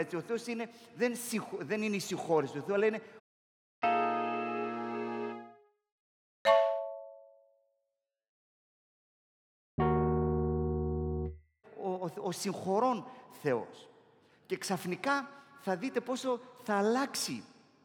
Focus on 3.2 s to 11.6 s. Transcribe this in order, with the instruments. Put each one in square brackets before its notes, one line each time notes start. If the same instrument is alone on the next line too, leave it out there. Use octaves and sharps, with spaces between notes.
[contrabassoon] A#2 [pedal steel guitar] D#4 A4 [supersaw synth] G#4 [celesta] F5
[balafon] C#5 E5 A5 C#6
[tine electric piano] D#2 F#4 A#4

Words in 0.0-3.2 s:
Έτσι. Ο Θεός είναι, δεν, δεν είναι η συγχώρηση του Θεού, αλλά είναι